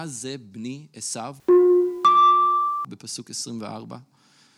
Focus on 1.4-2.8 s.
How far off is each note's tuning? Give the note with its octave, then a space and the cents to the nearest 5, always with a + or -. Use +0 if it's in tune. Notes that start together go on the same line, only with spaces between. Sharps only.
F4 +45
D6 -5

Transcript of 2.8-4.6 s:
בפסוק 24?